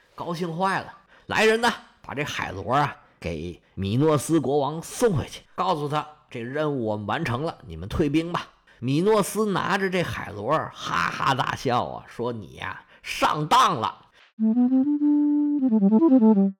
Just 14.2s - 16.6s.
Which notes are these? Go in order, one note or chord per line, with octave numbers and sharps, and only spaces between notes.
A3
B3
C4
D4
D4
C4
A3
G3
A3
E4
C4
A3
G3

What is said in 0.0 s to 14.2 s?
高兴坏了。来人呐，把这海螺啊！给米诺斯国王送回去，告诉他这任务我们完成了，你们退兵吧。米诺斯拿着这海螺，哈哈大笑啊，说：“你呀，上当了！